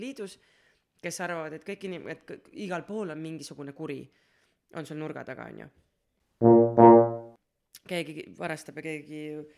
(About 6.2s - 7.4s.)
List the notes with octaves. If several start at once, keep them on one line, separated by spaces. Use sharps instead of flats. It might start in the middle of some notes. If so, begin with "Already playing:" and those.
A#2
A#2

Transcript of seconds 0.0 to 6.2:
Liidus, kes arvavad, et kõik inim-, et igal pool on mingisugune kuri, on sul nurga taga, on ju.